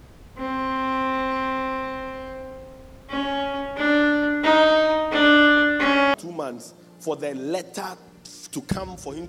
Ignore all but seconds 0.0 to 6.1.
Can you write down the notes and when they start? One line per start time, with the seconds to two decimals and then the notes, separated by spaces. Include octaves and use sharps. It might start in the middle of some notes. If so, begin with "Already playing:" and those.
0.38 C4
3.09 C#4
3.77 D4
4.44 D#4
5.11 D4
5.80 C#4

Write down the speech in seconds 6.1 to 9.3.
two months for the letter to come for him